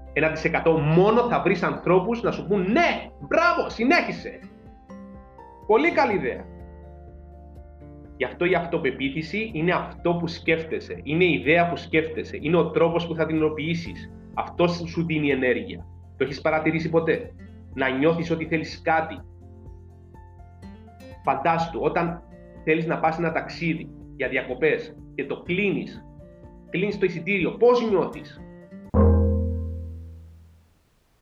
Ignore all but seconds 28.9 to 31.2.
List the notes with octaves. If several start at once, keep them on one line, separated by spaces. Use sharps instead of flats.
E2 G#3 A#4 C5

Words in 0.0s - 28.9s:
Ένα 1% μόνο θα βρεις ανθρώπους να σου πούν ναι, μπράβο, συνέχισε. Πολύ καλή ιδέα. Γι' αυτό η αυτοπεποίθηση είναι αυτό που σκέφτεσαι. Είναι η ιδέα που σκέφτεσαι. Είναι ο τρόπος που θα την υλοποιήσεις. Αυτό σου δίνει ενέργεια. Το έχεις παρατηρήσει ποτέ; Να νιώθεις ότι θέλεις κάτι. Φαντάστου, όταν θέλεις να πας ένα ταξίδι για διακοπές και το κλείνεις, κλείνεις το εισιτήριο, πώς νιώθεις;